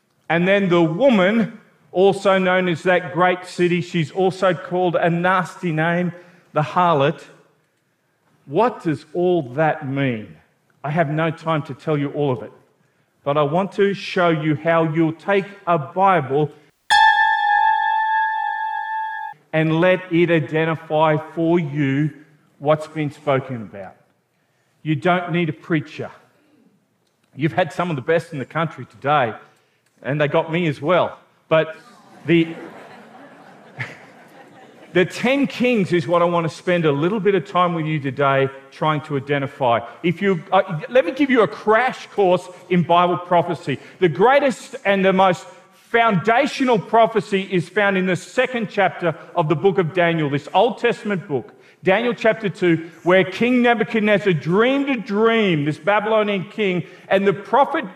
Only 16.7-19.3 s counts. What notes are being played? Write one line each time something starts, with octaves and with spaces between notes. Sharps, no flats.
G#5 A5 G#6 A6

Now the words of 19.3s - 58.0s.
and let it identify for you what's been spoken about. You don't need a preacher. You've had some of the best in the country today, and they got me as well. But the the 10 kings is what I want to spend a little bit of time with you today trying to identify. If you, uh, let me give you a crash course in Bible prophecy. The greatest and the most foundational prophecy is found in the second chapter of the book of Daniel, this Old Testament book. Daniel chapter 2, where King Nebuchadnezzar dreamed a dream, this Babylonian king, and the prophet